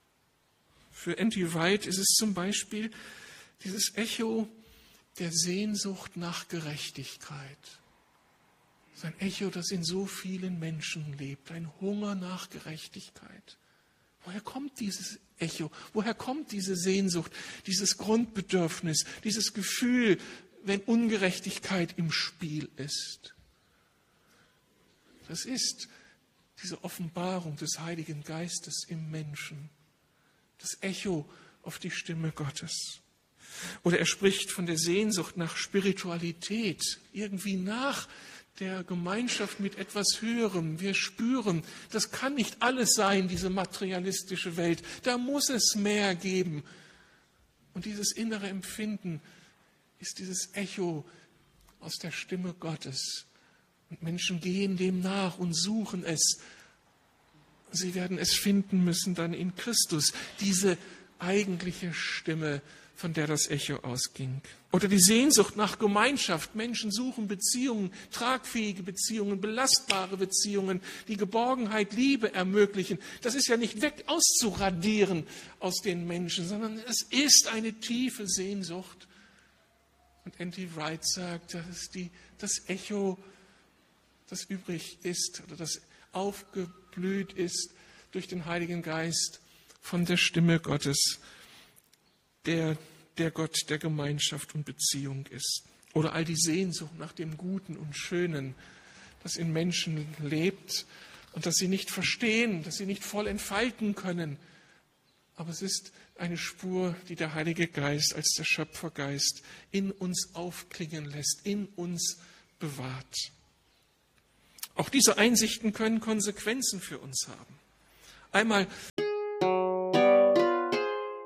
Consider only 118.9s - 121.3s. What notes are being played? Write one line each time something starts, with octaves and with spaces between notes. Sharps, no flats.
G#4
F#3
G3 B3 C#5 D5
F4 B4
G#4 C5 C6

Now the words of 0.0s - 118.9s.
Für N.T. Wright ist es zum Beispiel dieses Echo der Sehnsucht nach Gerechtigkeit. Es ist ein Echo, das in so vielen Menschen lebt, ein Hunger nach Gerechtigkeit. Woher kommt dieses Echo? Woher kommt diese Sehnsucht, dieses Grundbedürfnis, dieses Gefühl, wenn Ungerechtigkeit im Spiel ist? Das ist diese Offenbarung des Heiligen Geistes im Menschen, das Echo auf die Stimme Gottes. Oder er spricht von der Sehnsucht nach Spiritualität, irgendwie nach der Gemeinschaft mit etwas Höherem. Wir spüren, das kann nicht alles sein, diese materialistische Welt. Da muss es mehr geben. Und dieses innere Empfinden ist dieses Echo aus der Stimme Gottes. Und Menschen gehen dem nach und suchen es. Sie werden es finden müssen dann in Christus, diese eigentliche Stimme, von der das Echo ausging. Oder die Sehnsucht nach Gemeinschaft. Menschen suchen Beziehungen, tragfähige Beziehungen, belastbare Beziehungen, die Geborgenheit, Liebe ermöglichen. Das ist ja nicht weg auszuradieren aus den Menschen, sondern es ist eine tiefe Sehnsucht. Und N.T. Wright sagt, das ist die, das Echo, das übrig ist oder das aufgeblüht ist durch den Heiligen Geist von der Stimme Gottes der, der Gott der Gemeinschaft und Beziehung ist. Oder all die Sehnsucht nach dem Guten und Schönen, das in Menschen lebt und das sie nicht verstehen, das sie nicht voll entfalten können. Aber es ist eine Spur, die der Heilige Geist als der Schöpfergeist in uns aufklingen lässt, in uns bewahrt. Auch diese Einsichten können Konsequenzen für uns haben. Einmal